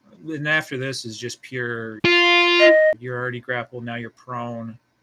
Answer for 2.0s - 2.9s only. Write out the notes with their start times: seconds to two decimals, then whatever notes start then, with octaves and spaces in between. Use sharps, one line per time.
2.05 F4
2.60 D#5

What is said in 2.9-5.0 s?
You're already grappled. Now you're prone.